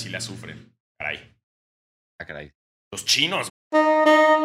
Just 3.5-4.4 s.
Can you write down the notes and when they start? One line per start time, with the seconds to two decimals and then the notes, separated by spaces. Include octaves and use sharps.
3.73 D#4
4.06 D#4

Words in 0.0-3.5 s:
sí la sufren. Caray. Ah, caray. Los chinos,